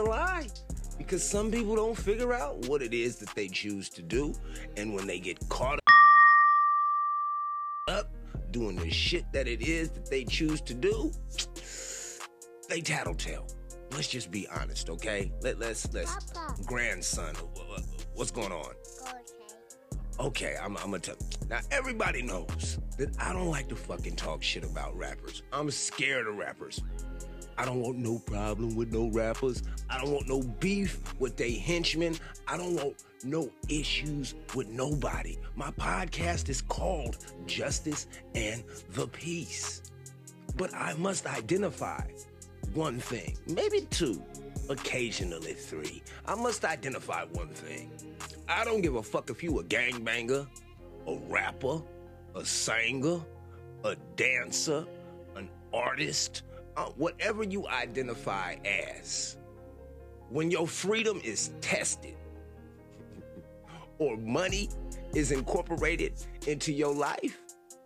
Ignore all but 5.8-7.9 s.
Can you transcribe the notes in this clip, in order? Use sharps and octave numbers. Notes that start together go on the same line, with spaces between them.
D6 A#6